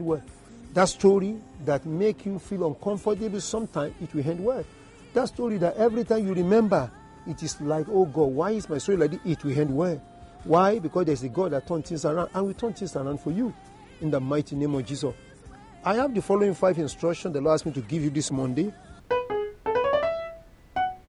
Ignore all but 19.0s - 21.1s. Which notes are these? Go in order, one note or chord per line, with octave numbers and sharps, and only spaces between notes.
B4
G#4
A4
B4
C#5
D5
E5
F#5